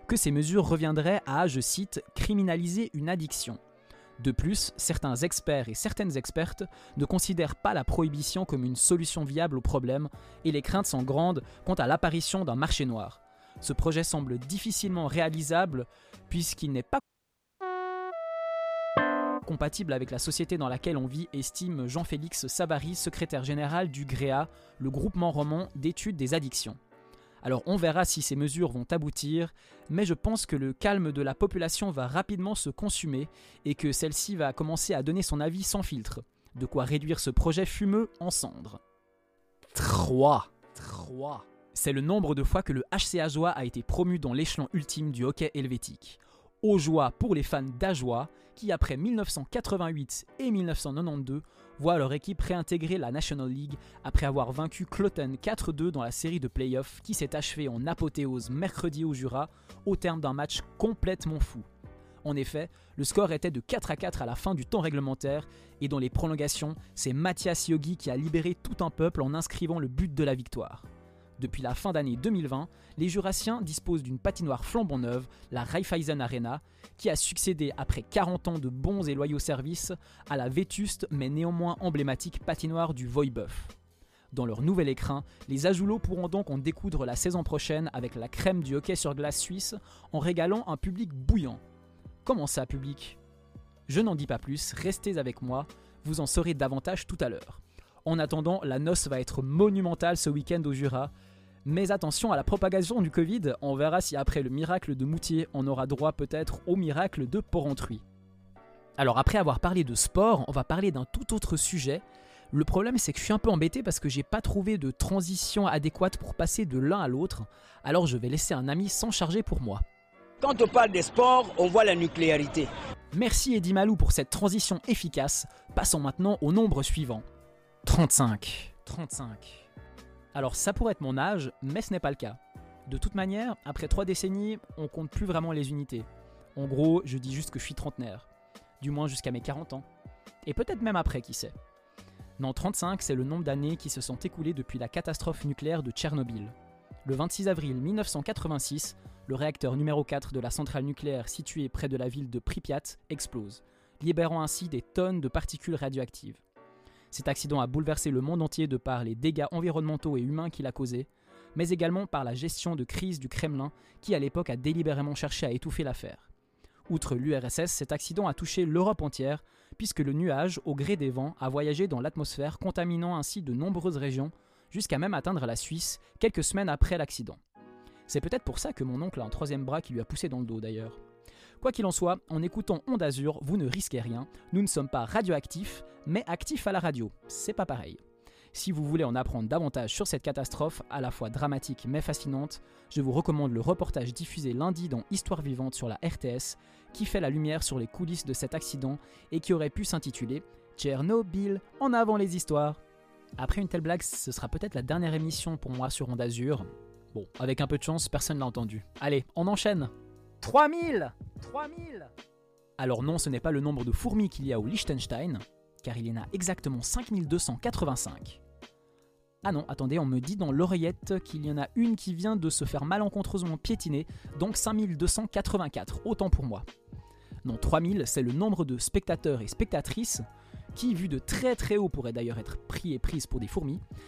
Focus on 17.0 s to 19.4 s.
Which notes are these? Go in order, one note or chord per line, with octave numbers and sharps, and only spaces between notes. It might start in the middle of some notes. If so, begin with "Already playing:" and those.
F#4
E5
B3 D4 C5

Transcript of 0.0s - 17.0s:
que ces mesures reviendraient à, je cite, criminaliser une addiction. De plus, certains experts et certaines expertes ne considèrent pas la prohibition comme une solution viable au problème et les craintes sont grandes quant à l'apparition d'un marché noir. Ce projet semble difficilement réalisable puisqu'il n'est pas